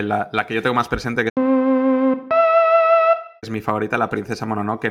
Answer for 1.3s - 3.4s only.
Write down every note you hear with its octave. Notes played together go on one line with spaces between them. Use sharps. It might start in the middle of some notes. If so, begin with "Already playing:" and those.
C4
E5